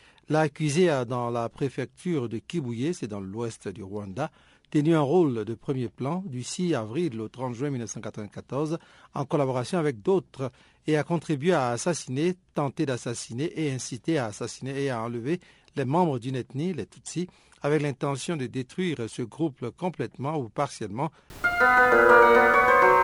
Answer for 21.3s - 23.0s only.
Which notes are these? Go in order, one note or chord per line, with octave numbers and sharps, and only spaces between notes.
F5
B3
B4
A#2
A#3
F#5
B3
C#5
C5
F#3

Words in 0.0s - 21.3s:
L'accusé a dans la préfecture de Kibuye, c'est dans l'ouest du Rwanda, tenu un rôle de premier plan du 6 avril au 30 juin 1994 en collaboration avec d'autres et a contribué à assassiner, tenter d'assassiner et inciter à assassiner et à enlever les membres d'une ethnie, les Tutsis, avec l'intention de détruire ce groupe complètement ou partiellement,